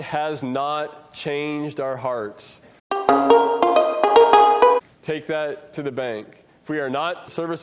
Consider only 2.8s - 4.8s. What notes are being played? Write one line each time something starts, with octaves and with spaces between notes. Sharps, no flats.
G4
C#3
A#4
F4
D#5
G#4
A#4
G#4
B4